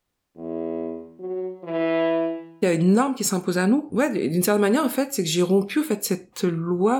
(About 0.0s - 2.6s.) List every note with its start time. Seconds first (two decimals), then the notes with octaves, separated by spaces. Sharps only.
0.36 E2
1.19 F#3
1.63 E3